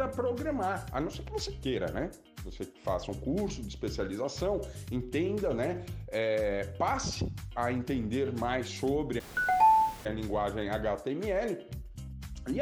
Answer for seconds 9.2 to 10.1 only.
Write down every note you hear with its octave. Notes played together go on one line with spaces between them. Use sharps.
F#6
F#5
A5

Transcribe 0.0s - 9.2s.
a programar, a não ser que você queira, né? Você faça um curso de especialização, entenda, né? É, passe a entender mais sobre